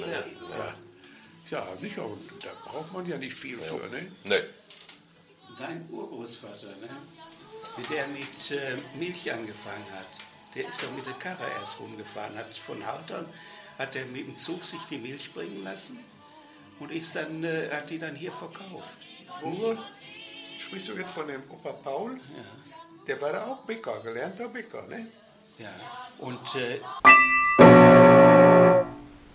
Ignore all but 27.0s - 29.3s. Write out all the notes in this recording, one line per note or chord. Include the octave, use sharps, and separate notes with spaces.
D6 B6 E7
A#1 B2 C#5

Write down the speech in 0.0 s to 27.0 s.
Ne? Ja. Ja, sicher. Und da braucht man ja nicht viel für, ne? Nee. Dein Urgroßvater, ne? Der mit äh, Milch angefangen hat, der ist doch mit der Karre erst rumgefahren, hat von Haltern, hat er mit dem Zug sich die Milch bringen lassen und ist dann, äh, hat die dann hier verkauft. Wo? Sprichst du jetzt von dem Opa Paul? Ja. Der war da auch Bäcker, gelernter Bäcker, ne? Ja, und, äh,